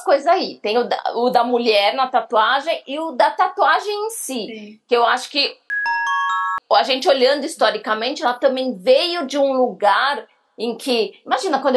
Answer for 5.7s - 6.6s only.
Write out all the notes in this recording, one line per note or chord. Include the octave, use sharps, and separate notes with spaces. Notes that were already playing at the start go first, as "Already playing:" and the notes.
Already playing: G#6
A#5
C#6
E6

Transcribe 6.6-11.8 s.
a gente olhando historicamente, ela também veio de um lugar em que, imagina quando